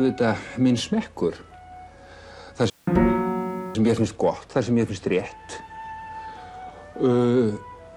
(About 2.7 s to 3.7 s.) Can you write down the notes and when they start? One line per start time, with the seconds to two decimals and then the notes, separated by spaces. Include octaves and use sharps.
2.87 F3
2.95 F#3 A#3